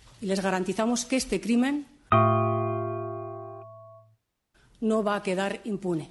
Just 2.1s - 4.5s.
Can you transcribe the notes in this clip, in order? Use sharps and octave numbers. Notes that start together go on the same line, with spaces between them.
A2 F4 G4 E5 C#6 D#6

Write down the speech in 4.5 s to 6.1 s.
no va a quedar impune.